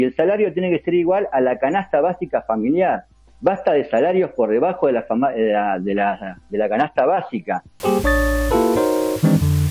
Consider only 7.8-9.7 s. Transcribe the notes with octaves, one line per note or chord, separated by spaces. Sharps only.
G3 A#3 G4 G#4 C5
A1 D4 C#5 D#6 A6
A#3 E4 F4 G4 A4 B4
D#4 F#4 A#4 C5 C#5
D#3 E3 G#3 C4 D4 D#4
F2 D3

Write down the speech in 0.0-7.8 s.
Y el salario tiene que ser igual a la canasta básica familiar. Basta de salarios por debajo de la, de la, de la, canasta básica.